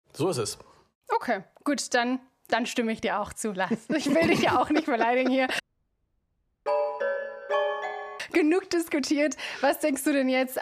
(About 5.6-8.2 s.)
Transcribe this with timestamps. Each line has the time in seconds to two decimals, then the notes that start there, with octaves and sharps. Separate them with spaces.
6.66 A4 D5 G#5 A#5 B5
7.00 B4 C#5 D#5
7.49 G#4 D5 D#5 G#5 A5 C#6
7.82 D#5 F#5 G5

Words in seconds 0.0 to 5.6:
So ist es. Okay, gut, dann, dann stimme ich dir auch zu, Lars. Ich will dich ja auch nicht beleidigen hier.